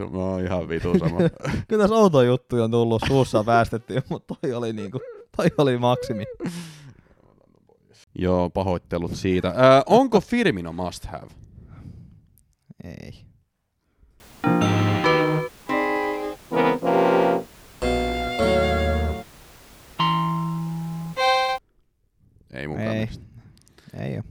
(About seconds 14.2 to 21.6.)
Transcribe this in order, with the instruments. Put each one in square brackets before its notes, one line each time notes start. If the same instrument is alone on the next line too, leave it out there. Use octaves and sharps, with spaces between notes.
[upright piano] F3 A#3 [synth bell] D4
[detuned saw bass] G#2 [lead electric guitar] D#4 G4 [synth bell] E6
[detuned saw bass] D#3 [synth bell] F#4 B4 [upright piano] D6
[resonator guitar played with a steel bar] C4 [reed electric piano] D#4 D5 [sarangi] G#4 [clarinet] B5
[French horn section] C#3 E3 G#3 B3 C4 A#4
C3 F3 A#3 C#4 G4 B4
[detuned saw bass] A#1 [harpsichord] B2 [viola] F5
[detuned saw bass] D#2 [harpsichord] A2 F#3 [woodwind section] C#5
[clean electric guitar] E3 A#5 C6
[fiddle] C5 G5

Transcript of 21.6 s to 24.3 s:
Ei mun ei, mielestä. ei.